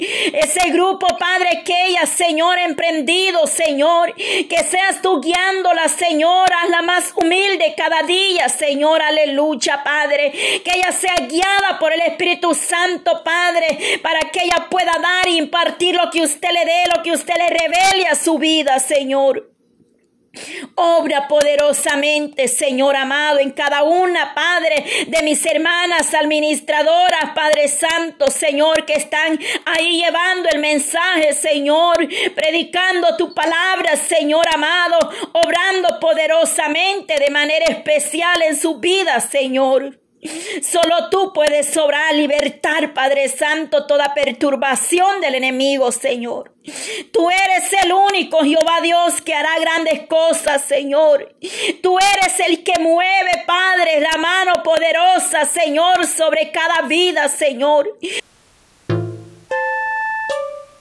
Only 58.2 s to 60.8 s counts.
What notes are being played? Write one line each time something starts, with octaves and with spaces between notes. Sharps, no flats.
A2 E3 F4
C5 A5
C#5 D5 D6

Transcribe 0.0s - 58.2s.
Ese grupo, Padre, que ella, Señor, emprendido, Señor. Que seas tú guiándola, Señor, la más humilde cada día, Señor. Aleluya, Padre. Que ella sea guiada por el Espíritu Santo, Padre, para que ella pueda dar y impartir lo que usted le dé, lo que usted le revele a su vida, Señor. Obra poderosamente, Señor amado, en cada una, Padre, de mis hermanas administradoras, Padre Santo, Señor, que están ahí llevando el mensaje, Señor, predicando tu palabra, Señor amado, obrando poderosamente de manera especial en su vida, Señor. Solo tú puedes sobrar, libertar, Padre Santo, toda perturbación del enemigo, Señor. Tú eres el único Jehová Dios que hará grandes cosas, Señor. Tú eres el que mueve, Padre, la mano poderosa, Señor, sobre cada vida, Señor.